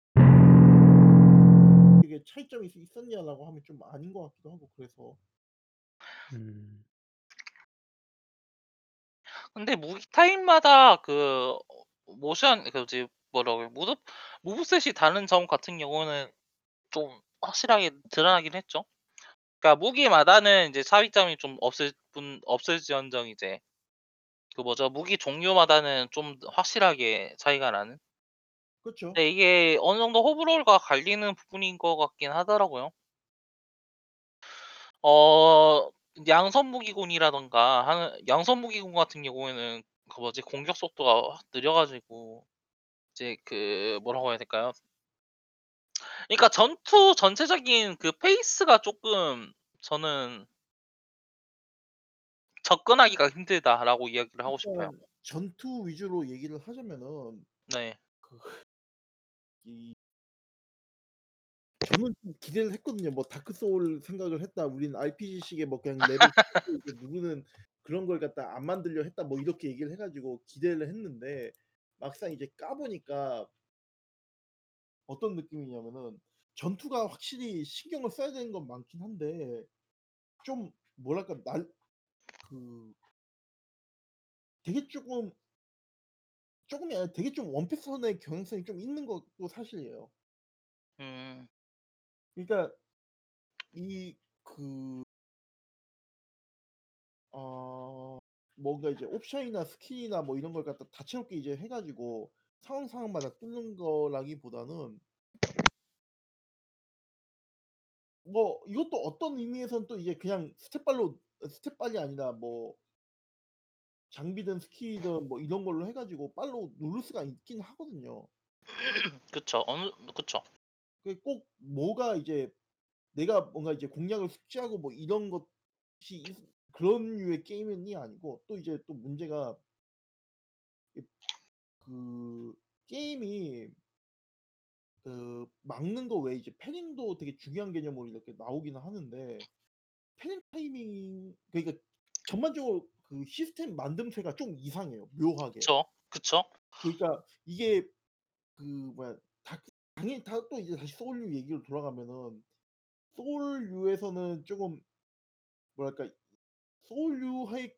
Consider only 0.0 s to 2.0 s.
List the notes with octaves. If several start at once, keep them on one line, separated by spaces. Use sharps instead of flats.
C3 F3 A#3 C#4